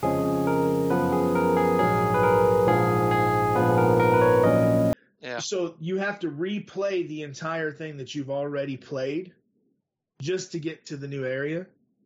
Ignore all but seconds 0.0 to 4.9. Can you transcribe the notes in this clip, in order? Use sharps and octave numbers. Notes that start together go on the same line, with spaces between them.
F2 C#3 F3 G#3 C#4 G#4
A#4
F#2 F3 B3 B4
G#4
A#4
G#4
A#1 G#2 F#3 G#4
B4
A#4
A#1 G#2 F3 G#4
G#4
A#1 G#2 F3 B3 B4
A#4
A#4
B4
C#5
A#1 A#2 F#3 C#4 D#5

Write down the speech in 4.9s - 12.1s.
Yeah. so you have to replay the entire thing that you've already played just to get to the new area.